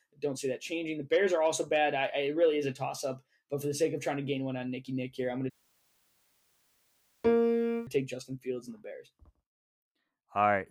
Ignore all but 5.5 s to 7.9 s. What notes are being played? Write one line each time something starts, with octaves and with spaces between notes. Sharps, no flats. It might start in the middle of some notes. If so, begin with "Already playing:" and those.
A#3